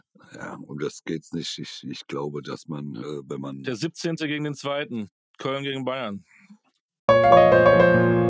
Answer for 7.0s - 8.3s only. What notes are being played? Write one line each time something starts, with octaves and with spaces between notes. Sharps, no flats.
A#2 C#5
F5
F3 C#5
D#5
A#2 C5
C#5
F3
C5
A#2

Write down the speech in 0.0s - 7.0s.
Ja, um das geht's nicht. Ich, ich glaube, dass man, äh, wenn man Der 17. gegen den zweiten. Köln gegen Bayern.